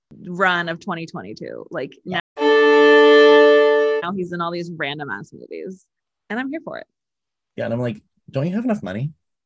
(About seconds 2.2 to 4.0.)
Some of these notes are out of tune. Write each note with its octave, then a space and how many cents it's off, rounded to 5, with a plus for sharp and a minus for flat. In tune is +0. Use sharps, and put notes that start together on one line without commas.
D4 +0 A4 +0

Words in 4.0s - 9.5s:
now he's in all these random ass movies, and I'm here for it. Yeah, and I'm like, don't you have enough money?